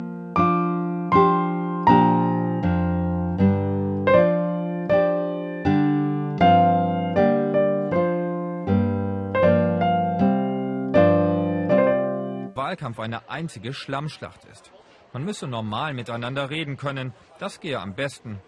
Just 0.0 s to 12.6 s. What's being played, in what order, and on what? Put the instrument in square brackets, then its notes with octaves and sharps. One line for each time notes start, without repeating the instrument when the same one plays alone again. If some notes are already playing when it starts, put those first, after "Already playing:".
Already playing: [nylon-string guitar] F3 A#3
[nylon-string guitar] F3 D4 F4 [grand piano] D6
[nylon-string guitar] F3 D4 G4 [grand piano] C6
[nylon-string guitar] A#2 F3 D4 G4 [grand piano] A#5
[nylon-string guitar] F2 F3 D4
G2 D3 G3 D4
[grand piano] C5
[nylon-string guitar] F3 D4 F4 [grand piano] D5
[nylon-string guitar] F3 D4 G4 [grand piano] D5
[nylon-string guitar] D3 G3 D4 G4
[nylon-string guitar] G2 F3 C4 F4 [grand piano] F5
[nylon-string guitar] D3 G3 A#3 G4 [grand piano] D5
[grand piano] D5
[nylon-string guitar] F3 D4 F4 [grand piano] C5
[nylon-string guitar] G2 G3 A#3 G4
[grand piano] C5
[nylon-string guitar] G2 F3 A#3 F4 [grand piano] D5
[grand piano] F5
[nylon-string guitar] C3 G3 C4
[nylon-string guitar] G2 F3 D4 F4 [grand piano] D5
[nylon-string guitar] C3 G3 C4 F4 [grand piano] D5
[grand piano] C5
D5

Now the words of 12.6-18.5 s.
Wahlkampf eine einzige Schlammschlacht ist. Man müsse normal miteinander reden können. Das gehe am besten